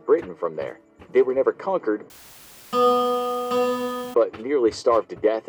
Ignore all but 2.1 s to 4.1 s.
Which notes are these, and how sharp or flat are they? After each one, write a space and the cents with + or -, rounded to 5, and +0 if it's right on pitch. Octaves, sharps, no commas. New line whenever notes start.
B3 -5
B3 +10